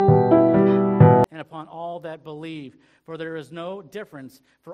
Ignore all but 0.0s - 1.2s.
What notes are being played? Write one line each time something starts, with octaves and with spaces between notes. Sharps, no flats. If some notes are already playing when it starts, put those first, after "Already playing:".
Already playing: G3 G4
B2
E4
G3
B2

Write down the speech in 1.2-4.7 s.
and upon all that believe. For there is no difference, for